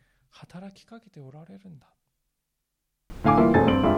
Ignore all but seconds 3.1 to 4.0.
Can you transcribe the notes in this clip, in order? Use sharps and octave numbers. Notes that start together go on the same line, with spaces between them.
A2 D3 F5 G#5 D6
E3 G3 A#3 E4 F4
E1 A3 C4 G#5 A6
G2 C4 D7 F#7
G2 G3 G#3 F4 E5